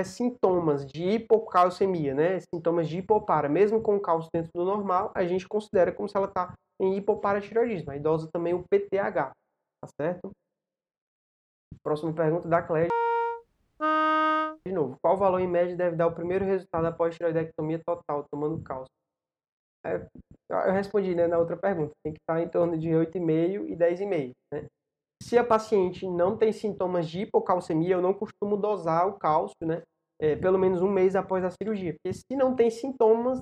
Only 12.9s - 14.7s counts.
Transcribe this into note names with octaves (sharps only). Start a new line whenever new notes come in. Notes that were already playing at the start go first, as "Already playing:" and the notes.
Already playing: A#4
D#4